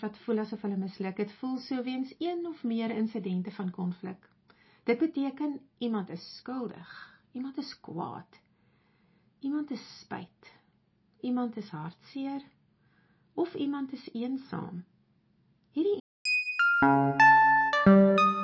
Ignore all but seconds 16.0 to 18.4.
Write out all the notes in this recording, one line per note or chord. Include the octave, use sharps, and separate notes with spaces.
D#7
F6
C#3
A5
D5
G3
D#6